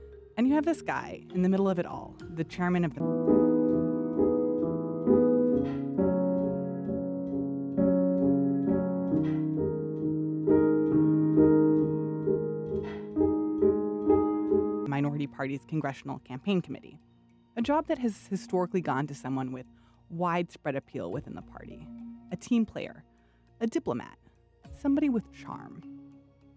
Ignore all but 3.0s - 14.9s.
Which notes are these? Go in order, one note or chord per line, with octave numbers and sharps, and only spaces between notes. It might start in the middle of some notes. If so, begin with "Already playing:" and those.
Already playing: E3 B3 D#4
B3 D#4 G#4
E3
B3 D#4 G#4
E3
B3 D#4 G#4
C#3
F#3 C#4
C#3
F#3 C#4
C#3
F#3 C#4
C#3
F#3 C#4
D#3
G#3 D#4 A#4
D#3
G#3 D#4 A#4
D#3
G#3 D#4 A#4
D#3
G#3 D#4 A#4
G#3
D#4 G#4
G#3
D#4 G#4
G#3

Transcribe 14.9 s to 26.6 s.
minority party's congressional campaign committee. A job that has historically gone to someone with widespread appeal within the party, a team player, a diplomat, somebody with charm.